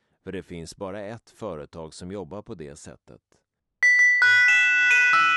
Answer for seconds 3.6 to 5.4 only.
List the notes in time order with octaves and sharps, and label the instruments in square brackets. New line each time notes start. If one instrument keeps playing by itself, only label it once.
[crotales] B6
B6
F#6
E7
D#7
E6